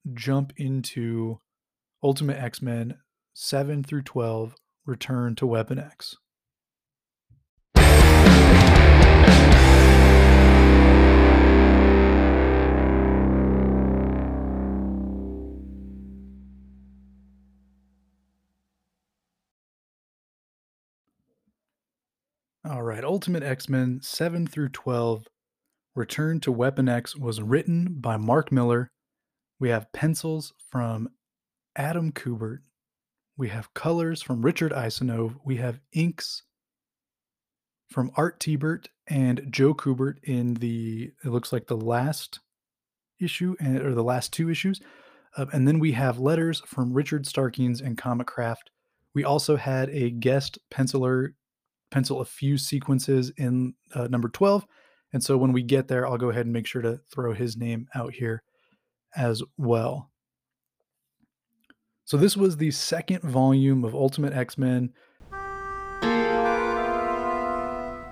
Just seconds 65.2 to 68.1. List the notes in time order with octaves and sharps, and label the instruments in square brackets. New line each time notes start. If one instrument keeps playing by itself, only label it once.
[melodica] G4
[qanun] A#3 G#4 A4 [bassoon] F4
[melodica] B4 G5 D6
B3 E5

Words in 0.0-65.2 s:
jump into Ultimate X Men 7 through 12 Return to Weapon X. All right, Ultimate X Men 7 through 12 Return to Weapon X was written by Mark Millar. we have pencils from Adam Kubert. We have colors from Richard Isanove. We have inks from Art Thibert and Joe Kubert in the, it looks like the last issue and or the last two issues. Uh, and then we have letters from Richard Starkings and Comicraft. We also had a guest penciler pencil a few sequences in uh, number 12. And so when we get there, I'll go ahead and make sure to throw his name out here as well. So, this was the second volume of Ultimate X Men